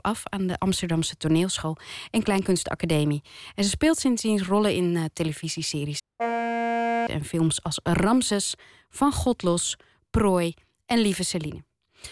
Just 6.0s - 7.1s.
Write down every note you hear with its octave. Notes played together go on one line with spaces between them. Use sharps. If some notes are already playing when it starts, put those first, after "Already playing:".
A#3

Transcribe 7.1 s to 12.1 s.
en films als Ramses, Van Godlos, Prooi en Lieve Celine.